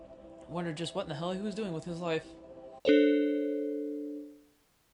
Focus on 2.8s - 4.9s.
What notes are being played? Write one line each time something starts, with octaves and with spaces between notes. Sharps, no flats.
D4 A4 C5 C#5